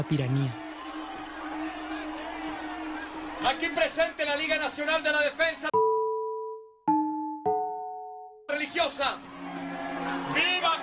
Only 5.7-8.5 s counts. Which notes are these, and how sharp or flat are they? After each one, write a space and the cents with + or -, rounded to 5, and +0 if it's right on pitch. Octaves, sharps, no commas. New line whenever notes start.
A4 +0 B5 -10
D#4 -20 A5 -20
A4 -45 F#5 -5 A5 +40